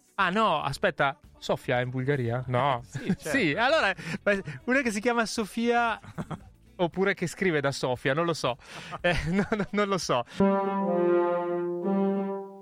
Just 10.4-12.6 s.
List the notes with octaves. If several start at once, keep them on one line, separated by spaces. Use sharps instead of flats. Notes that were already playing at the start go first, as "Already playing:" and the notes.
Already playing: G3
F3
G3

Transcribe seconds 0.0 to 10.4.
Ah no, aspetta, Sofia è in Bulgaria? No. Sì, certo. Sì, allora, una che si chiama Sofia oppure che scrive da Sofia, non lo so. Eh, no, no, non lo so,